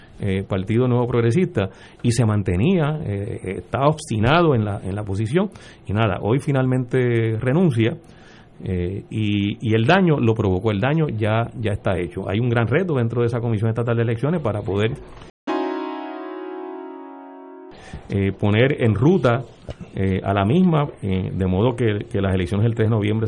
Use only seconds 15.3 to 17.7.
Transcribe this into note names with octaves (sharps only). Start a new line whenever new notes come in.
C#4 D#4 E4 F#4 G#5 C6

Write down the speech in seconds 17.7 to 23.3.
eh, poner en ruta eh, a la misma, eh, de modo que, que las elecciones del 3 de noviembre